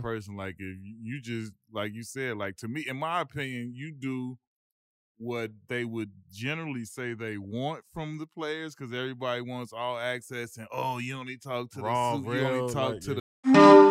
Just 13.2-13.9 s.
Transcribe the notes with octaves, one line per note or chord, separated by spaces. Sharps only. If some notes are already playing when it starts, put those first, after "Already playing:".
C4
G3 D4